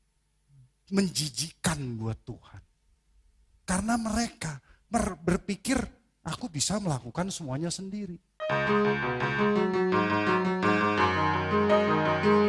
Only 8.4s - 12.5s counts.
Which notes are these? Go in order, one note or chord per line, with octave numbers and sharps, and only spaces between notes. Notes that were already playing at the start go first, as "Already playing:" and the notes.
Already playing: D#5
C#2
G#3
C#2
B2
C#2
G#3
F#3
F#3
G#2
G#2
F#3
F#3
G#2
G#2
F#2
D#3
F#2
G#3
F#2 D#5
D#3
F#2
G#3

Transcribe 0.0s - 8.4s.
menjijikan buat Tuhan. Karena mereka berpikir aku bisa melakukan semuanya sendiri.